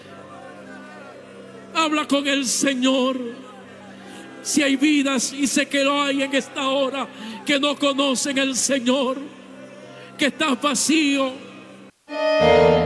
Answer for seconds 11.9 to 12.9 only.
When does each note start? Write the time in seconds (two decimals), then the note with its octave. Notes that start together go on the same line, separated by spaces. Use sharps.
12.09 D4 D#5
12.41 E2 D3 A#3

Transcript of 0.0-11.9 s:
Habla con el Señor. Si hay vidas, y sé que lo hay en esta hora, que no conocen el Señor, que estás vacío,